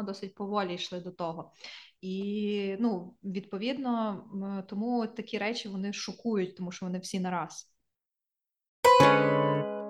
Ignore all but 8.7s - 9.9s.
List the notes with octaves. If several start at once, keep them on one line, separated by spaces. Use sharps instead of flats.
B4 C5 B5 C6
D3 G#3 C#4 A4 C#5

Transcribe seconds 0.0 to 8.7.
досить поволі йшли до того. І ну, відповідно, тому такі речі вони шокують, тому що вони всі нараз.